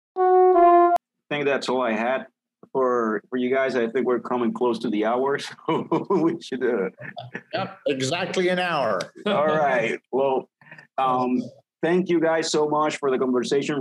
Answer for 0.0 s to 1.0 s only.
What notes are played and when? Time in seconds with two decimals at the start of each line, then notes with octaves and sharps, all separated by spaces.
0.18 F#4
0.54 F4